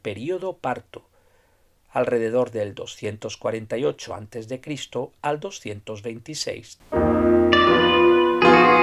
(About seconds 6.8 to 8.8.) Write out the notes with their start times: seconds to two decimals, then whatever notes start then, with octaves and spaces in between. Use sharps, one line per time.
6.92 F2 F3 A#3 D#4
7.53 D5
7.67 F3 B3 F4 B4
8.42 F3 B3 F4 G#4
8.53 F#4
8.65 G#4